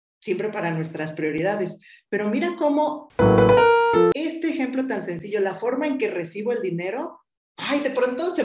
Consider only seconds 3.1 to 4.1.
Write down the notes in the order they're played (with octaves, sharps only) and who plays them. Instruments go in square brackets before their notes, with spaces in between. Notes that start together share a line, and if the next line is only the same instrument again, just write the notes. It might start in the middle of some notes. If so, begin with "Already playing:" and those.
[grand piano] A1 A2 F#3 A#3 B4
B4
B4
A#4
F3 A4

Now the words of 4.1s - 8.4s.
este ejemplo tan sencillo, la forma en que recibo el dinero, ay, de pronto se